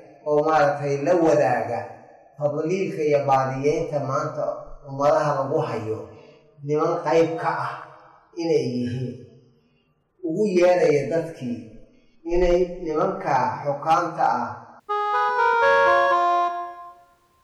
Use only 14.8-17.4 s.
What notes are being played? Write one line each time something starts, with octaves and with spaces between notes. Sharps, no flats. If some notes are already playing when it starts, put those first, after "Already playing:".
G#4
B4
A#4
C#5
F4
F4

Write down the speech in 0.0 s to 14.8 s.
oo maaragtay la wadaaga tadliilka iyo baadiyeynta maanta ummadaha lagu hayo niman qayb ka ah inay yihiin. Ugu yeedhaya dadkii inay nimanka xukaamta ah